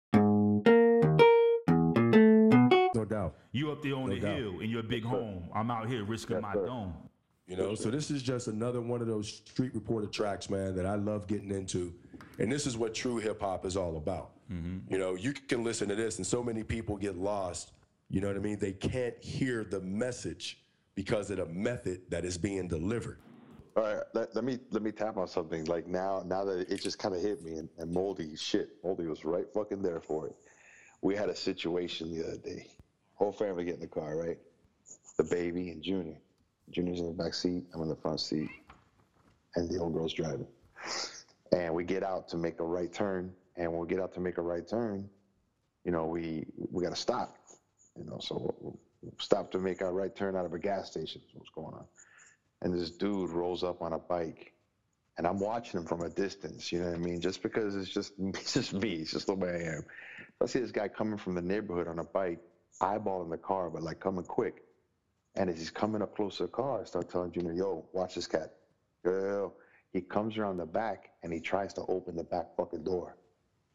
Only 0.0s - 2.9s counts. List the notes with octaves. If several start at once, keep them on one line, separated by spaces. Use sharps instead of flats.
G#2
A#3
D#2
A#4
E2
A#2
A3
B2
F#4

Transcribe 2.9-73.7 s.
No doubt. You up there on No the doubt. hill in your big home. I'm out here risking Yes, my sir. dome." You know, so this is just another one of those street reporter tracks, man, that I love getting into. And this is what true hip hop is all about. Mm-hmm. You know, you can listen to this, and so many people get lost. You know what I mean? They can't hear the message because of the method that is being delivered. All right, let, let me let me tap on something. Like now, now that it just kind of hit me, and, and Moldy shit, Moldy was right fucking there for it. We had a situation the other day. Whole family get in the car, right? The baby and Junior. Junior's in the back seat. I'm in the front seat, and the old girl's driving. And we get out to make a right turn, and when we get out to make a right turn, you know, we we got to stop. You know, so we'll stop to make our right turn out of a gas station. What's going on? and this dude rolls up on a bike and I'm watching him from a distance, you know what I mean? Just because it's just it's just me, it's just the way I am. I see this guy coming from the neighborhood on a bike, eyeballing the car, but like coming quick. And as he's coming up close to the car, I start telling Junior, yo, watch this cat. Yo. He comes around the back and he tries to open the back fucking door.